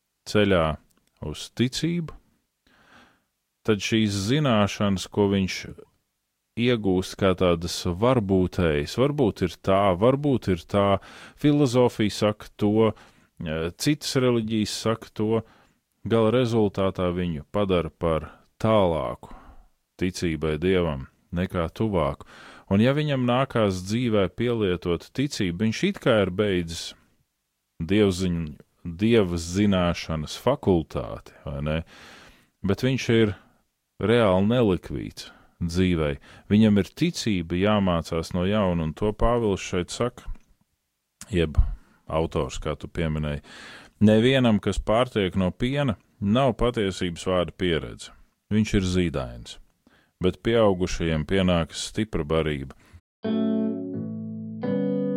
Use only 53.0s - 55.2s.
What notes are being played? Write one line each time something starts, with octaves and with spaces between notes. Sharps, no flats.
A2 F#3 A3 C#4 F#4
A2 E3 A3
D3 G3 B3 C#4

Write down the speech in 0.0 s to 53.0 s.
ceļā uz ticību, tad šīs zināšanas, ko viņš iegūst kā tādas varbūtējas, varbūt ir tā, varbūt ir tā, filozofija saka to, e, citas reliģijas saka to, gala rezultātā viņu padara par tālāku ticībai dievam nekā tuvāku. Un ja viņam nākās dzīvē pielietot ticību, viņš it kā ir beidzis dievziņu, dievas zināšanas fakultāti, vai ne? Bet viņš ir reāli nelikvīds dzīvei. Viņam ir ticība jāmācās no jauna, un to Pāvils šeit saka, jeb autors, kā tu pieminēji. Nevienam, kas pārtiek no piena, nav patiesības vārda pieredze. Viņš ir zīdains, bet pieaugušajiem pienākas stipra barība,